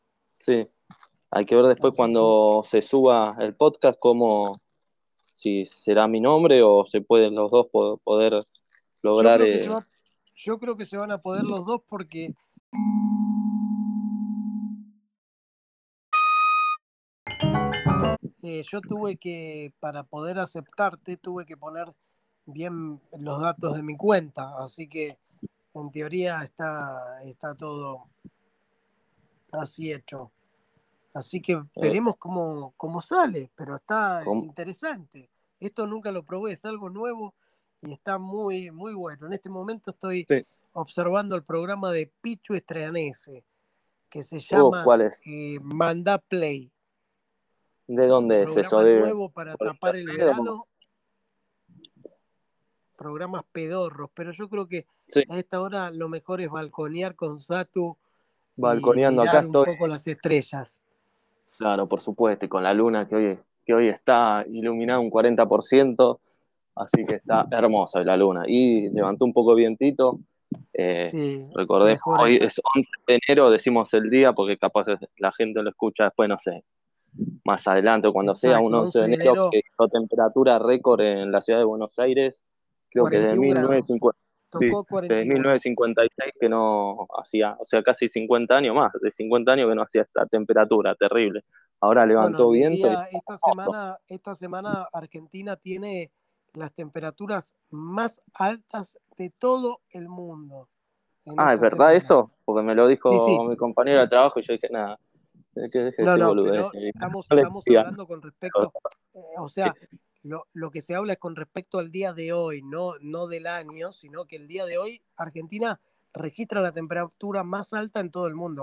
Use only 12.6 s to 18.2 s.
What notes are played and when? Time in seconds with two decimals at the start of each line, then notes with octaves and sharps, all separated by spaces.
12.73 G#3 A3 B3
16.13 D#6
17.27 C7 F#7
17.40 C2 D#4 F7 G7
17.53 C#2 B4 F#5 C#6 F#6 B6
17.72 G6 A6 C7 F#7
17.85 C2 F#2 D6 D#6
18.01 D#2 A3 C5 E5 C#6 F7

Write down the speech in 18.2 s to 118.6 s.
eh, yo tuve que, para poder aceptarte, tuve que poner bien los datos de mi cuenta, así que en teoría está, está todo así hecho. Así que eh. veremos cómo, cómo sale, pero está interesante. Esto nunca lo probé, es algo nuevo y está muy, muy bueno. En este momento estoy observando el programa de Pichu Estreanese, que se llama eh, Manda Play. ¿De dónde es eso? De... nuevo para tapar el verano. Programas pedorros, pero yo creo que a esta hora lo mejor es balconear con Satu. Balconeando, acá estoy. Un poco las estrellas. Claro, por supuesto, y con la luna que hoy, que hoy está iluminada un 40%, así que está hermosa la luna. Y levantó un poco vientito. Eh, sí, recordé, hoy es 11 de enero, decimos el día, porque capaz la gente lo escucha después, no sé, más adelante, cuando sea un 11 de enero, que hizo temperatura récord en la ciudad de Buenos Aires, creo que desde 1956 que no hacía, o sea, casi 50 años más, de 50 años que no hacía esta temperatura terrible. Ahora levantó viento. esta, semana, esta semana Argentina tiene las temperaturas más altas de todo el mundo. Ah, ¿es verdad eso? Porque me lo dijo mi compañero de trabajo y yo dije, nada, no, no, pero estamos, hablando con respecto, eh, o sea, lo, que se habla es con respecto al día de hoy, no, no del año, sino que el día de hoy Argentina registra la temperatura más alta en todo el mundo.